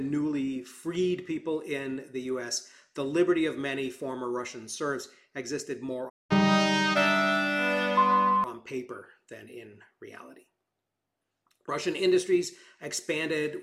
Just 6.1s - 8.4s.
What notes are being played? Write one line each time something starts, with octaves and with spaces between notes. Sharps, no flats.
G3 D#4
D4 E5
B3
C6